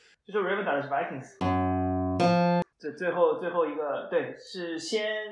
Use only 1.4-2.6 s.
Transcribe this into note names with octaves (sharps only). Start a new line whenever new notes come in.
F#2
F3